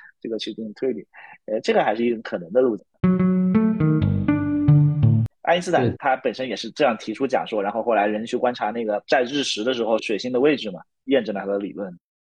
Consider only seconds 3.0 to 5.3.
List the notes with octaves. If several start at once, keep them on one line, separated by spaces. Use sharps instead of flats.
F#3
F#3
A3
D#3
G1
D4
D3
A2